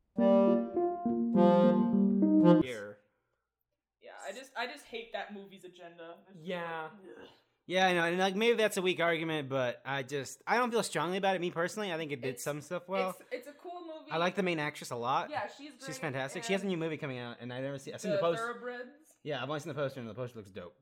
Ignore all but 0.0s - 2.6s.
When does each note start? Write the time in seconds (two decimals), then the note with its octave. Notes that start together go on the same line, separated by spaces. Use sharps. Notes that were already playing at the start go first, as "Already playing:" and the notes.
0.18 G3 A#3
0.48 F4
0.77 F4
1.06 A#3
1.35 F3 G3
1.64 A#3
1.93 G3
2.22 D#4
2.43 F3